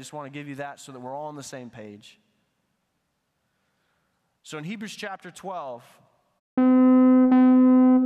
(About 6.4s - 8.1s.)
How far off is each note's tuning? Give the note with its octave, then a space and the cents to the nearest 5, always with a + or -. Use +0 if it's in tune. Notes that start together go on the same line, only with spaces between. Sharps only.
C4 -40
C4 -45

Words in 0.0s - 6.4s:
I just want to give you that so that we're all on the same page. So in Hebrews chapter 12,